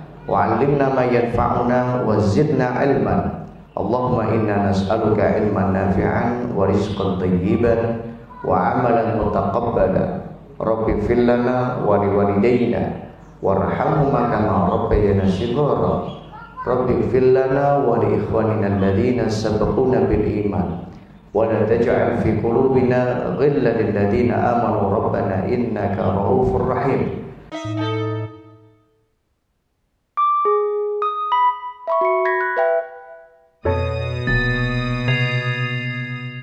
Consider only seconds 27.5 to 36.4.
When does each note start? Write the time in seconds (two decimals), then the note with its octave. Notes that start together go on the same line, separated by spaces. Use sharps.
27.52 D#4 E5
27.65 A2
27.77 D#4 A4
30.17 D6
30.45 G#4
31.02 D#6
31.32 B5
31.87 E5 B5 C#6
32.01 F#4 C#7
32.25 B5 G#6 A#6 B6
32.41 F#6
32.57 B4 E5 G5
33.65 F2 B2 A4 C#5 A5 D#6
34.27 D1 A#2 A6
35.08 C3 G#6 C7 F7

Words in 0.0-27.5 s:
wa 'allimna ma yanfa'una wa zidna 'ilman. Allahumma inna nas'aluka ilman nafi'an wa rizqan thayyiban wa 'amalan mutaqabbalan. Rabbi fil lana wa liwalidayna warhamhuma kama rabbayana shighara rabbi ighfir lana wa li ikhwanina alladhina sabaquna bil iman taj'al fi qulubina ghillan lil ladzina amanu rabbana innaka ra'ufur rahim